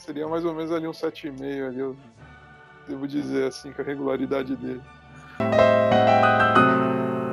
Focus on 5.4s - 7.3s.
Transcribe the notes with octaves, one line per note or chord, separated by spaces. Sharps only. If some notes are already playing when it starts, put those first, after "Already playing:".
Already playing: A2 G3 C4 E5
D#5
C5 E5
A2 G3 C4 D#5 F#5
E5 G5
D#6 F#6
E6 G6
C3 F#3 A3 C4 D#6 F#6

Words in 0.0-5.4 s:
Seria mais ou menos ali um 7,5 ali. Devo dizer assim, com a regularidade dele.